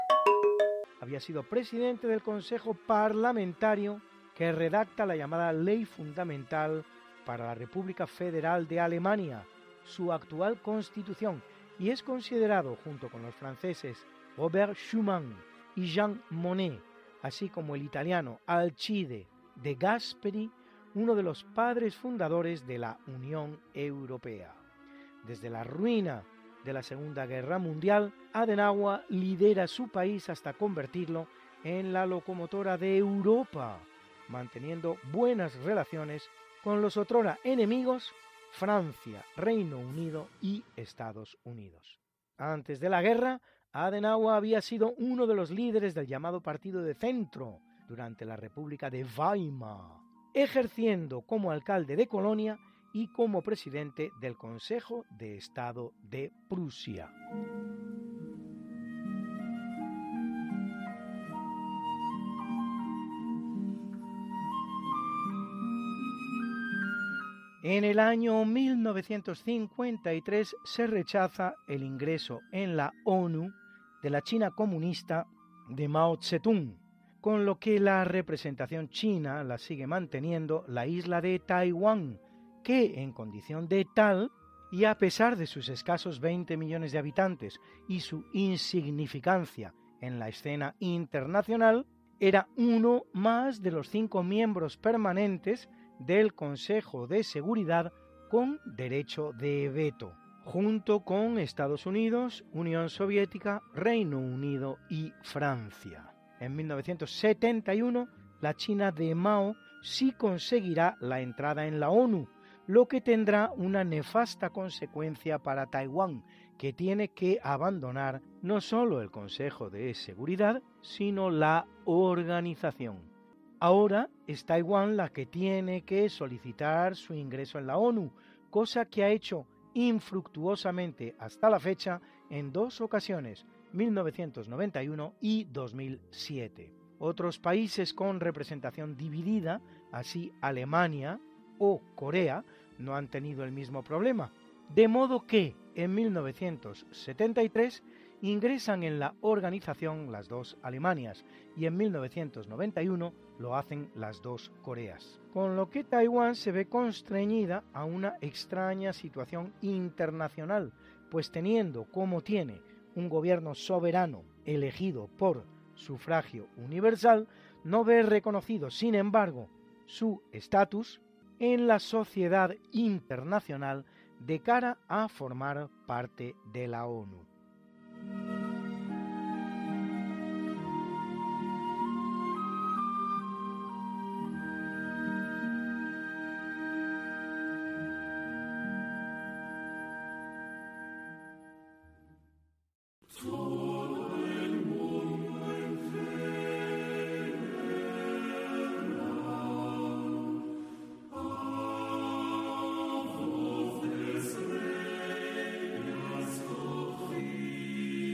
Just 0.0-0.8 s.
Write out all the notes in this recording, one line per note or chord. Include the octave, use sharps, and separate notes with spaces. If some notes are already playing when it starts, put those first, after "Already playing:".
Already playing: F#5
D#5 C#6
G#4 B5
G#4
D#5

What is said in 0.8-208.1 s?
había sido presidente del Consejo Parlamentario que redacta la llamada Ley Fundamental para la República Federal de Alemania, su actual constitución y es considerado, junto con los franceses Robert Schuman y Jean Monnet, así como el italiano Alcide de Gasperi, uno de los padres fundadores de la Unión Europea. Desde la ruina de la Segunda Guerra Mundial, Adenauer lidera su país hasta convertirlo en la locomotora de Europa, manteniendo buenas relaciones con los otrora enemigos Francia, Reino Unido y Estados Unidos. Antes de la guerra, Adenauer había sido uno de los líderes del llamado Partido de Centro durante la República de Weimar, ejerciendo como alcalde de Colonia y como presidente del Consejo de Estado de Prusia. En el año 1953 se rechaza el ingreso en la ONU de la China comunista de Mao Zedong, con lo que la representación china la sigue manteniendo la isla de Taiwán, que en condición de tal, y a pesar de sus escasos 20 millones de habitantes y su insignificancia en la escena internacional, era uno más de los cinco miembros permanentes del Consejo de Seguridad con derecho de veto, junto con Estados Unidos, Unión Soviética, Reino Unido y Francia. En 1971, la China de Mao sí conseguirá la entrada en la ONU, lo que tendrá una nefasta consecuencia para Taiwán, que tiene que abandonar no solo el Consejo de Seguridad, sino la organización. Ahora es Taiwán la que tiene que solicitar su ingreso en la ONU, cosa que ha hecho infructuosamente hasta la fecha en dos ocasiones, 1991 y 2007. Otros países con representación dividida, así Alemania o Corea, no han tenido el mismo problema, de modo que en 1973 ingresan en la organización las dos Alemanias y en 1991 lo hacen las dos Coreas. Con lo que Taiwán se ve constreñida a una extraña situación internacional, pues teniendo como tiene un gobierno soberano elegido por sufragio universal, no ve reconocido, sin embargo, su estatus en la sociedad internacional de cara a formar parte de la ONU.